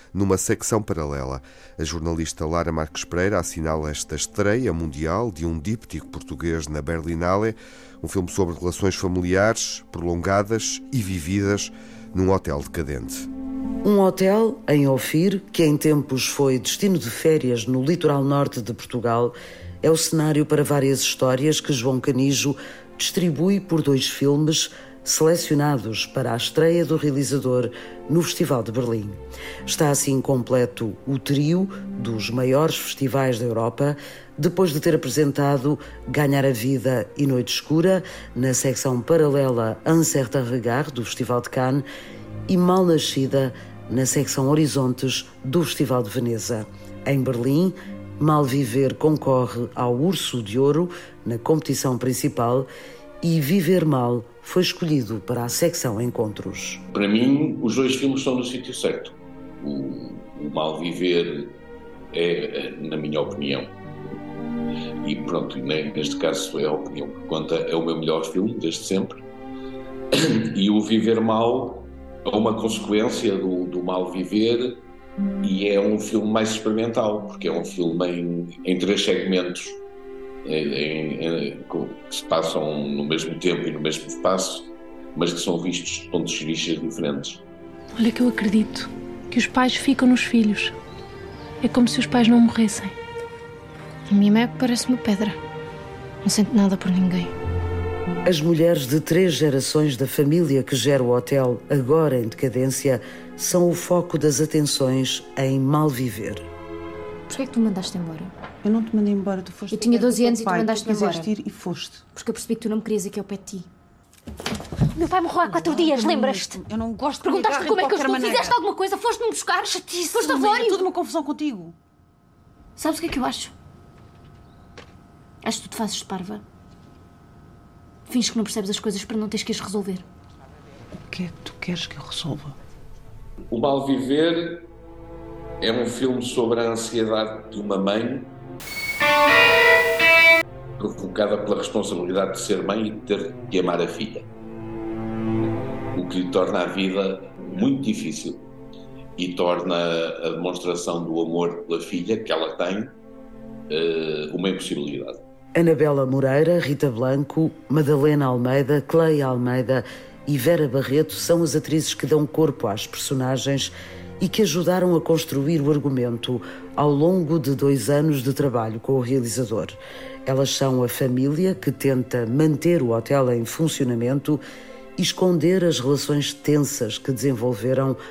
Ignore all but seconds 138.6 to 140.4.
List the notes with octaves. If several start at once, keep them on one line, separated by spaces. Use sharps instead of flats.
C#7
D4 C#6
A#4 B4 E5
E4 E5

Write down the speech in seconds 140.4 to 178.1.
provocada pela responsabilidade de ser mãe e de ter de amar a filha. O que lhe torna a vida muito difícil e torna a demonstração do amor pela filha que ela tem eh, uma impossibilidade. Anabela Moreira, Rita Blanco, Madalena Almeida, Cleia Almeida e Vera Barreto são as atrizes que dão corpo às personagens e que ajudaram a construir o argumento ao longo de dois anos de trabalho com o realizador. Elas são a família que tenta manter o hotel em funcionamento e esconder as relações tensas que desenvolveram